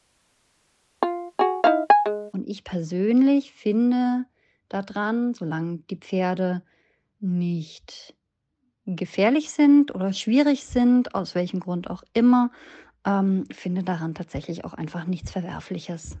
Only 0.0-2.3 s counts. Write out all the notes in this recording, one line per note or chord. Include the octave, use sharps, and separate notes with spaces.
F4
F#4 G#4
D#4 E4 F5
G#5
G#3